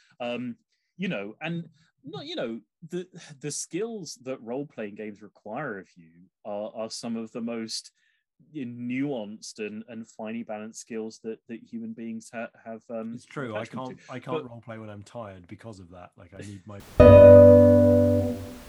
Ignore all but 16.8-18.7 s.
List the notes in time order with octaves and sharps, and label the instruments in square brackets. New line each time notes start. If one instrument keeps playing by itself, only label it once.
[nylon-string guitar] G2 B3 B4 D5 D#5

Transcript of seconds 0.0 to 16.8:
Um, you know, and not you know the the skills that role playing games require of you are, are some of the most nuanced and, and finely balanced skills that that human beings ha- have um it's true i can't to. i can't but, role play when i'm tired because of that like i need my